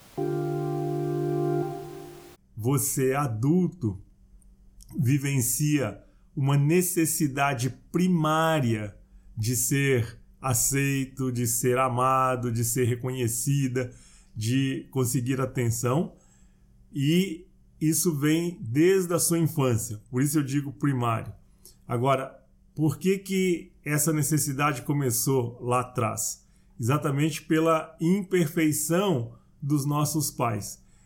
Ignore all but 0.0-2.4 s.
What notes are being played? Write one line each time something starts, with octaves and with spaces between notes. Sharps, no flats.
D3 F4 G4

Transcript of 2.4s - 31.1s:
você, adulto, vivencia uma necessidade primária de ser aceito, de ser amado, de ser reconhecida, de conseguir atenção. E isso vem desde a sua infância, por isso eu digo primário. Agora, por que, que essa necessidade começou lá atrás? Exatamente pela imperfeição dos nossos pais.